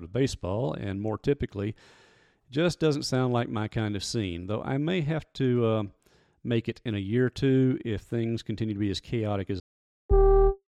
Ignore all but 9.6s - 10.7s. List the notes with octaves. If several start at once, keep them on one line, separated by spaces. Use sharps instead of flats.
D#1 G4